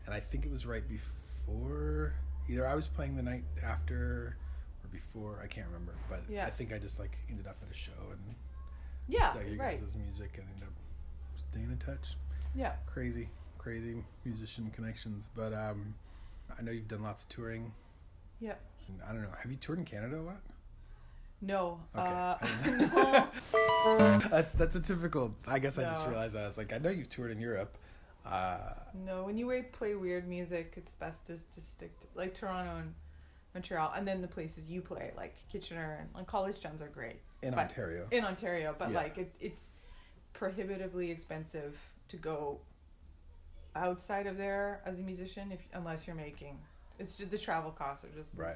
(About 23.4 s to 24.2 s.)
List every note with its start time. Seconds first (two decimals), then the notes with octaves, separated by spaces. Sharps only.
23.54 A4 E5 D6 B6
23.69 B5
23.85 A3
23.99 G#2 G#3 D5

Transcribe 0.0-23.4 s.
And I think it was right before either I was playing the night after or before. I can't remember, but Yeah. I think I just like ended up at a show and Yeah. dug your right. guys' music and ended up staying in touch. Yeah. Crazy, crazy musician connections. But um, I know you've done lots of touring. Yeah. I don't know. Have you toured in Canada a lot? No. Okay. Uh, no.